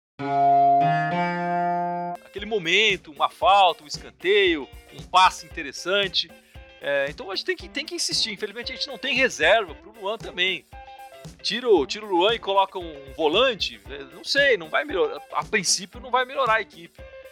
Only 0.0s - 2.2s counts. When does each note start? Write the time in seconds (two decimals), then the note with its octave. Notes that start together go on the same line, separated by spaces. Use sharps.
0.19 C#3
0.81 D#3
1.11 F3